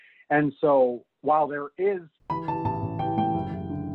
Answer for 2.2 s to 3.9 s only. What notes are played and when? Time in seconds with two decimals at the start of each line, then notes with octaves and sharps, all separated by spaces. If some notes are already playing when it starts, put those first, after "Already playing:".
2.30 E3 B5
2.48 E3 A5
2.65 A1 A5
2.82 A1
2.99 E3 G5
3.17 A2 G5
3.34 F#1
3.52 F#1
3.70 D3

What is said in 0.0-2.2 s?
And so while there is